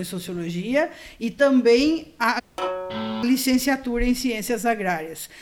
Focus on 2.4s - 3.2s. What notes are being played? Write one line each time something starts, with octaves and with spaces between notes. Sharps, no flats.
F#3
A2